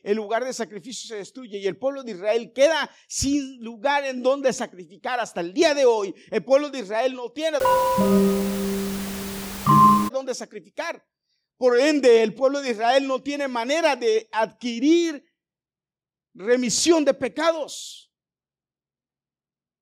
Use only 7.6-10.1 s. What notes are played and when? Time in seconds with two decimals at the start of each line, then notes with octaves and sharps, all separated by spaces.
7.61 C5 B5
7.98 G3 D#5
9.67 D3 G#3 D#4 C6 D6